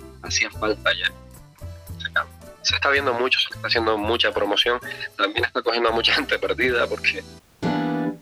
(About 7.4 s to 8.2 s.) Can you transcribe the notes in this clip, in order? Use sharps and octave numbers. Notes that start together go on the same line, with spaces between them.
E3 G3 A#3 B3 D4 E4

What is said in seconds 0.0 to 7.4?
hacía falta ya. Se está viendo mucho, se está haciendo mucha promoción, también está cogiendo a mucha gente perdida porque